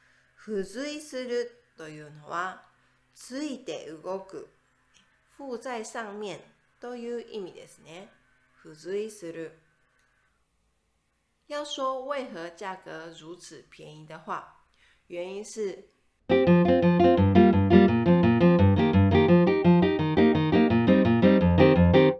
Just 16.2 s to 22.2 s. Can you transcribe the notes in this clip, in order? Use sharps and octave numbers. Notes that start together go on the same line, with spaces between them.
C4 G4
F3
C4 F4
F3
C4 F4
G2
G3 A#3 F4
G2
G3 A#3 F4
A#2
F3 C4
A#2
F3 C4
G2
D#3 A#3 G4
G2
D#3 A#3 G4
F3
D#4 G4
F3
D#4 G4
D#3
A#3 D#4 G4
D#3
A#3 D#4 G4
A#2
G3 C4 D#4
A#2
G3 C4 D#4
F2
D#3 C4 G4
F2
D#3 C4 G4